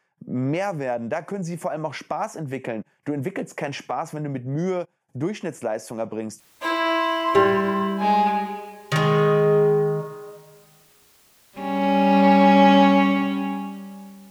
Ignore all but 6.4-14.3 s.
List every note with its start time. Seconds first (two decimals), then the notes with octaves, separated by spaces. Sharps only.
6.62 E4 C6
7.35 G3 E4
7.99 G#3 G#5
8.92 D#3 G#3
11.59 G3 C#4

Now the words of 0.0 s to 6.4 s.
mehr werden. Da können sie vor allem auch Spaß entwickeln. Du entwickelst keinen Spaß, wenn du mit Mühe Durchschnittsleistung erbringst.